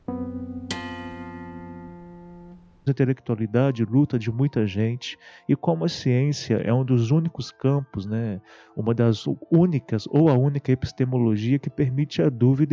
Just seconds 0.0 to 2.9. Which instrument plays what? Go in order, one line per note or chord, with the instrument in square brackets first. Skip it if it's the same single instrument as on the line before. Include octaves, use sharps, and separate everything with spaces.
[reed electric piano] F#2 B3 C4
[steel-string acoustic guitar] F3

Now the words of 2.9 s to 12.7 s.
intelectualidade e luta de muita gente, e como a ciência é um dos únicos campos, né, uma das únicas ou a única epistemologia que permite a dúvida